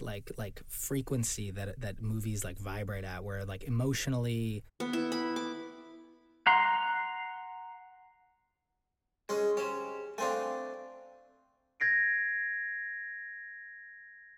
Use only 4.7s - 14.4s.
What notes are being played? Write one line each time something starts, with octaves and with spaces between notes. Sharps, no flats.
B3
E4
B5
D6
F#5 A#5 C6
G#3 C#4 G#4
C#4 G4 G#4 C5
A3 C4 D4 F5 G#5
G6 G#6 A#6 C7 D7